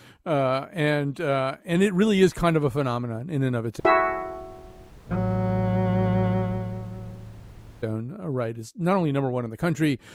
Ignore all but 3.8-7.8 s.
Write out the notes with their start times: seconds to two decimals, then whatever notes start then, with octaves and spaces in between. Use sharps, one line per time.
3.85 E4 F#4 G#4 E5
5.08 A1 F#3